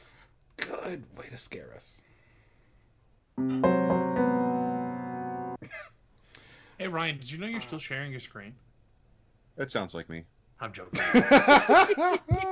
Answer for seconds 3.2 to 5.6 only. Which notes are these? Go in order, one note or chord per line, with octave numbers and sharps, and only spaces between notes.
C3
F#3 C5
F#3 C5
B3